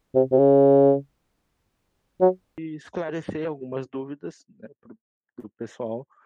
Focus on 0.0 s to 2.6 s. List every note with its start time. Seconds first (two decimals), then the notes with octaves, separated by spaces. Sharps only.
0.15 C3
0.32 C3
0.38 C#3
2.21 F#3